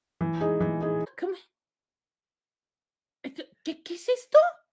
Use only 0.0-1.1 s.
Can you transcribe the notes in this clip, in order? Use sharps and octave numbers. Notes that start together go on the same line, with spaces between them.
E3
G#3 D#4 G#4
E3
G#3 D#4 G#4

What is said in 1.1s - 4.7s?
cómo ¿Qué, qué es esto?